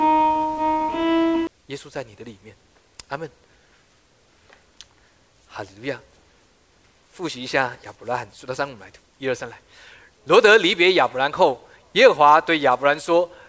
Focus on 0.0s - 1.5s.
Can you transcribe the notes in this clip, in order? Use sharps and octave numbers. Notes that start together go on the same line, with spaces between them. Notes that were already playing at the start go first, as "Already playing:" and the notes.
Already playing: D#4
D#4
E4